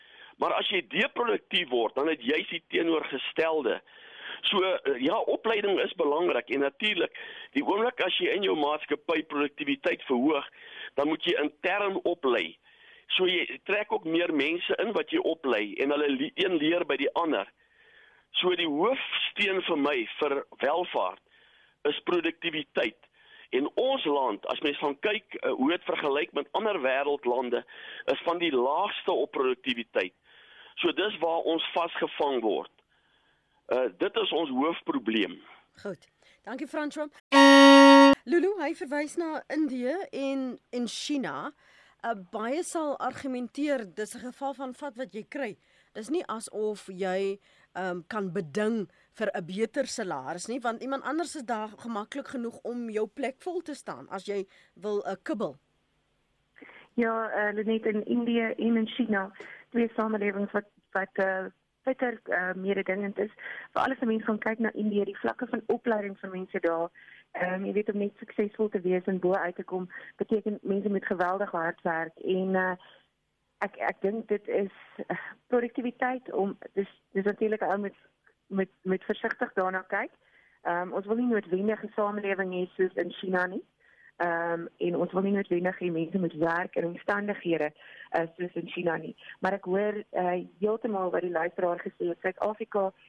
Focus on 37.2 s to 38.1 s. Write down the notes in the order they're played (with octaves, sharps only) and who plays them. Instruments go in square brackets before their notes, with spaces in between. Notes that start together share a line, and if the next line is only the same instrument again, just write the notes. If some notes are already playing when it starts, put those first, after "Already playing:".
[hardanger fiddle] C#4 A#5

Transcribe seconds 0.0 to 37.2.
Maar as jy deproduktief word, dan het jy die teenoorgestelde. So uh, ja, opleiding is belangrik en natuurlik, die oomblik as jy in jou maatskappy produktiwiteit verhoog, dan moet jy intern oplei. So jy trek ook meer mense in wat jy oplei en hulle le een leer by die ander. So die hoofsteen vir my vir welvaart is produktiwiteit. En ons land, as mens van kyk uh, hoe dit vergelyk met ander wêreldlande, is van die laagste op produktiwiteit. So dis waar ons vasgevang word. Uh dit is ons hoofprobleem. Goed. Dankie François.